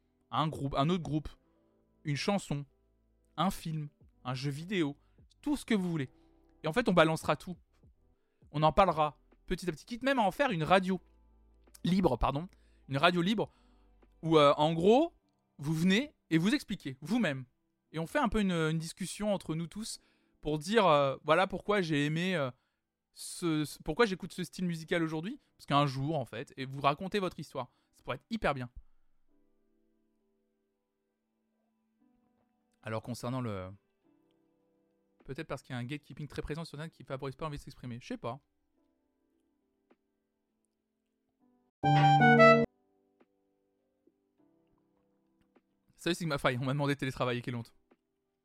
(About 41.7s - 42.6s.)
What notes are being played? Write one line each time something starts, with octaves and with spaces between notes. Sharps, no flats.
D3 G5
G5
A#3 F#5
E5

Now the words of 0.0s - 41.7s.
un groupe, un autre groupe, une chanson, un film, un jeu vidéo, tout ce que vous voulez. Et en fait, on balancera tout. On en parlera petit à petit, quitte même à en faire une radio libre, pardon, une radio libre où euh, en gros, vous venez et vous expliquez vous-même. Et on fait un peu une discussion entre nous tous pour dire euh, voilà pourquoi j'ai aimé euh, ce, pourquoi j'écoute ce style musical aujourd'hui parce qu'un jour en fait et vous racontez votre histoire ça pourrait être hyper bien Alors concernant le... Peut-être parce qu'il y a un gatekeeping très présent sur Internet qui favorise pas l'envie de s'exprimer. Je sais pas.